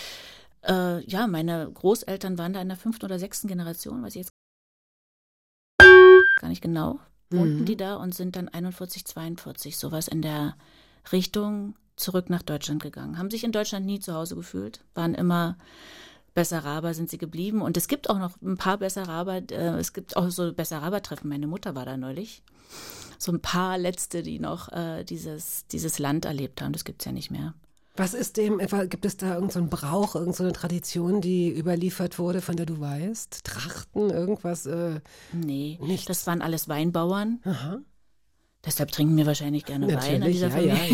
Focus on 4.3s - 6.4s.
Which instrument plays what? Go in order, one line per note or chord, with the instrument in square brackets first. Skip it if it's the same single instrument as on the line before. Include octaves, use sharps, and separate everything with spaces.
[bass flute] F#4 [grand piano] G6